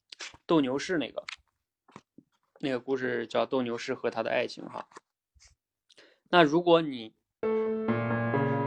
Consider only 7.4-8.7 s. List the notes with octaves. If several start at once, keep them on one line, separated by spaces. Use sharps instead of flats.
A3 A4
A3
A#2
A#2
C#3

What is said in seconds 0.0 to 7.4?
斗牛士那个。那个故事叫《斗牛士和他的爱情》哈。那如果你